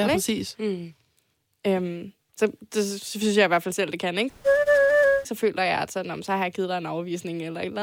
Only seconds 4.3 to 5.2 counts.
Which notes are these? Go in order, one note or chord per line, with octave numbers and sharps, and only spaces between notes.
C#5
D5
D5
C#5
D5
C#5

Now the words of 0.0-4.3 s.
Ja, ikke? præcis. Mm. Øhm, så det synes jeg i hvert fald selv, det kan, ikke?